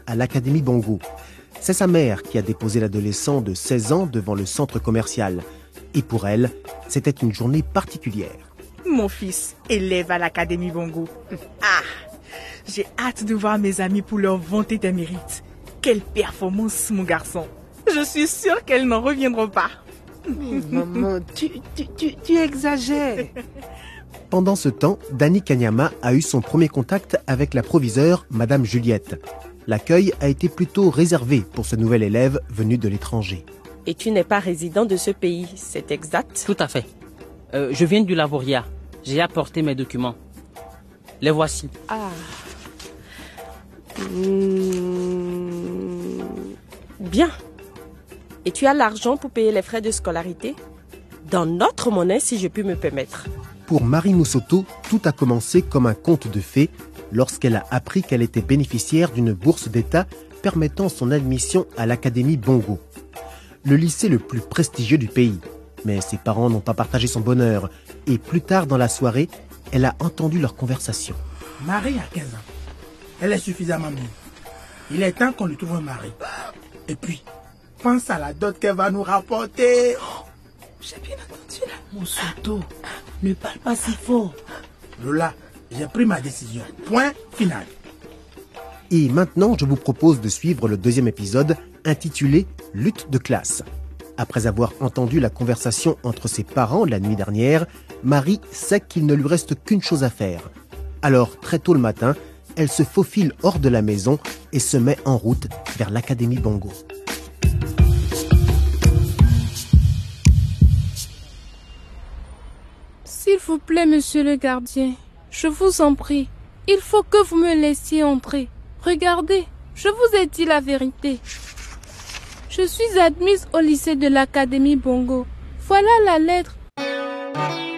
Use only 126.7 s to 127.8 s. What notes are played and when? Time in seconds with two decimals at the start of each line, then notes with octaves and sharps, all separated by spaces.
126.77 B3 C#4
127.35 D3 F#3
127.49 E4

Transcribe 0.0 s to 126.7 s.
à l'Académie Bongo. C'est sa mère qui a déposé l'adolescent de 16 ans devant le centre commercial. Et pour elle, c'était une journée particulière. Mon fils, élève à l'Académie Bongo. Ah, j'ai hâte de voir mes amis pour leur vanter tes mérites. Quelle performance, mon garçon. Je suis sûre qu'elles n'en reviendront pas. Maman, tu, tu, tu, tu exagères. Pendant ce temps, Danny Kanyama a eu son premier contact avec la proviseure, Madame Juliette. L'accueil a été plutôt réservé pour ce nouvel élève venu de l'étranger. Et tu n'es pas résident de ce pays, c'est exact? Tout à fait. Euh, je viens du Lavoria. J'ai apporté mes documents. Les voici. Ah. Hmm. Bien. Et tu as l'argent pour payer les frais de scolarité? Dans notre monnaie, si je puis me permettre. Pour Marie Moussoto, tout a commencé comme un conte de fées lorsqu'elle a appris qu'elle était bénéficiaire d'une bourse d'État permettant son admission à l'Académie Bongo, le lycée le plus prestigieux du pays. Mais ses parents n'ont pas partagé son bonheur et plus tard dans la soirée, elle a entendu leur conversation. Marie a 15 ans. Elle est suffisamment mûre. Il est temps qu'on lui trouve un mari. Et puis, pense à la dot qu'elle va nous rapporter. J'ai bien entendu là. Moussoto, ne parle pas si fort. Lola, j'ai pris ma décision. Point final. Et maintenant, je vous propose de suivre le deuxième épisode intitulé Lutte de classe. Après avoir entendu la conversation entre ses parents la nuit dernière, Marie sait qu'il ne lui reste qu'une chose à faire. Alors, très tôt le matin, elle se faufile hors de la maison et se met en route vers l'Académie Bongo. S'il vous plaît, monsieur le gardien, je vous en prie, il faut que vous me laissiez entrer. Regardez, je vous ai dit la vérité. Je suis admise au lycée de l'Académie Bongo. Voilà la lettre,